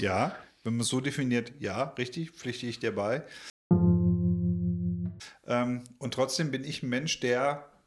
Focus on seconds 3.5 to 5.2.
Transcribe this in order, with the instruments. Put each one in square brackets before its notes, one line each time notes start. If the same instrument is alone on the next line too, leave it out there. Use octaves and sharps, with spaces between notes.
[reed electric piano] F2 G#2 F3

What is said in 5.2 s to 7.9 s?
Ähm, und trotzdem bin ich ein Mensch, der,